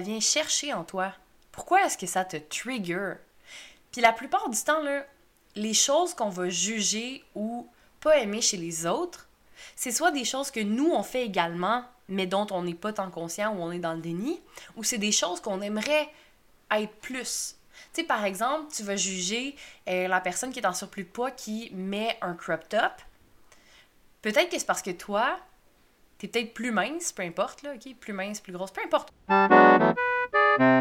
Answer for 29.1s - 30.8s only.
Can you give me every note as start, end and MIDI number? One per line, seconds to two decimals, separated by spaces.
29.30 29.46 55
29.30 29.46 81
29.50 29.76 54
29.50 29.76 56
29.50 29.76 59
29.50 29.76 62
29.50 29.76 66
29.79 29.90 52
29.79 29.90 54
29.79 29.90 57
29.79 29.90 59
29.97 30.24 71
30.34 30.55 68
30.34 30.55 74
30.59 30.79 48
30.59 30.79 60